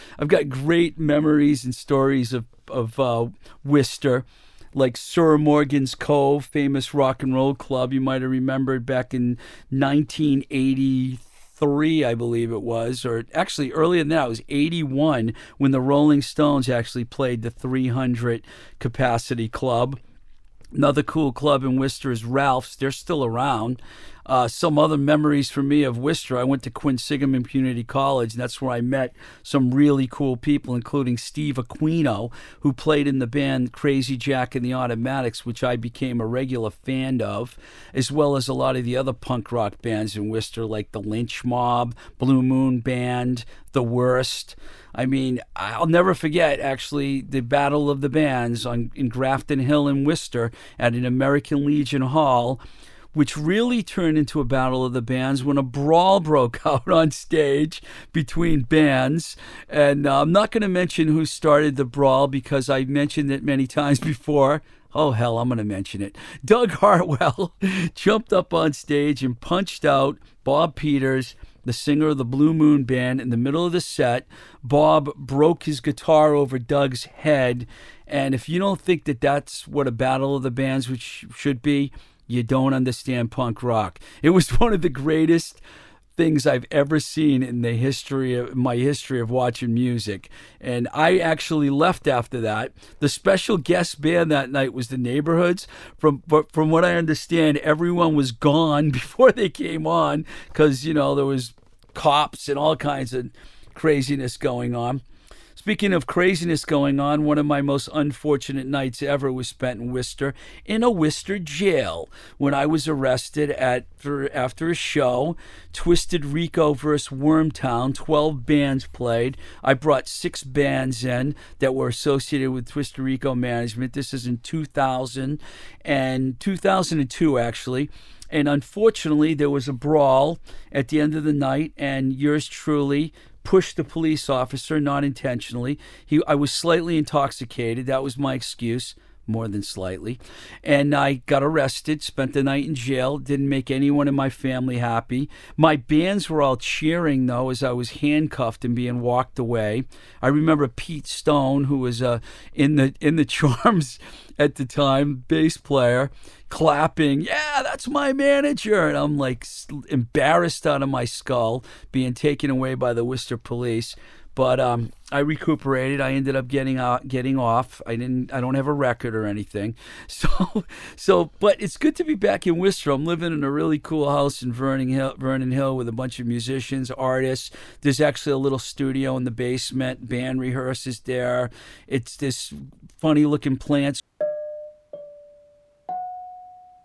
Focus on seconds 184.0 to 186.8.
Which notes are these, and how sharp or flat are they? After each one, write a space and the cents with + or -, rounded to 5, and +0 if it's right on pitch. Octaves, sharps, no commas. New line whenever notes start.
D5 +40
D5 -5
F#5 -25